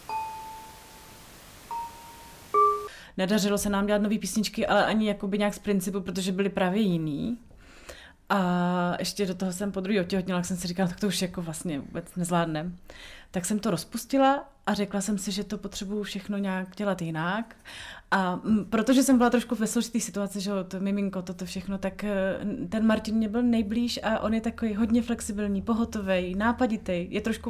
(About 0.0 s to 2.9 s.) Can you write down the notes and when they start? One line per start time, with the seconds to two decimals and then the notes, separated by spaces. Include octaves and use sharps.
0.09 A5
1.71 A#5
2.54 G#4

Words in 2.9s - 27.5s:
nedařilo se nám dělat nové písničky, ale ani jakoby nějak z principu, protože byly právě jiný. A ještě do toho jsem po druhý otěhotněla, tak jsem si říkala, tak to už jako vlastně vůbec nezvládnem. Tak jsem to rozpustila a řekla jsem si, že to potřebuju všechno nějak dělat jinak. A protože jsem byla trošku ve složitý situaci, že to miminko, toto všechno, tak eh, ten Martin mě byl nejblíž a on je takový hodně flexibilní, pohotový, nápaditý, je trošku